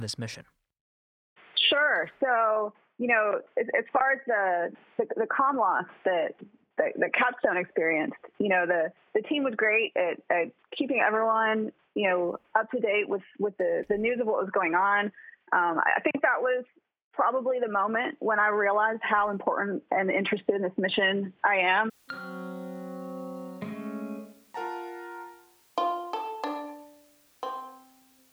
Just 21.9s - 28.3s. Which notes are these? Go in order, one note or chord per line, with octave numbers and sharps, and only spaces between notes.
F#3 C4 F6
G#3 A3 C#4
F4 A#4 F#5 A5 A#5
F4
A4
D4
C4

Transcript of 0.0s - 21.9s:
this mission. Sure. So, you know, as, as far as the, the, the com loss that the, the capstone experienced, you know, the, the team was great at, at keeping everyone, you know, up to date with, with the, the news of what was going on. Um, I think that was probably the moment when I realized how important and interested in this mission I am.